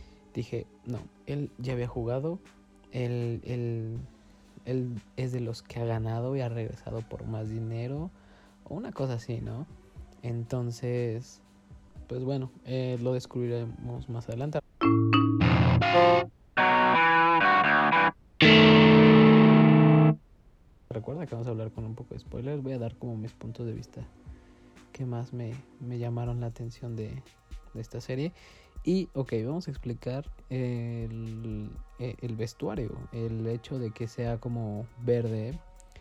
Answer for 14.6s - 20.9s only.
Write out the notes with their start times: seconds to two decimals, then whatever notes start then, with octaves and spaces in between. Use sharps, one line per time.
14.81 A2 C#4 E4
15.13 C#4 D#4
15.41 F2 B2
15.82 F#4 F5
15.94 F3
16.58 B2 F#3
16.95 E3
17.41 G2 F#4
17.64 D2
17.92 G2 E3
18.42 D#3 A3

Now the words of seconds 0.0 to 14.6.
dije, no, él ya había jugado, él, él, él es de los que ha ganado y ha regresado por más dinero, o una cosa así, ¿no? Entonces, pues bueno, eh, lo descubriremos más adelante.